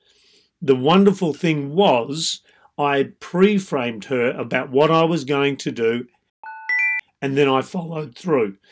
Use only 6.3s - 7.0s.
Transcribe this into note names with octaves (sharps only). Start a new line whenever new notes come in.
A5 F#6
B6
D7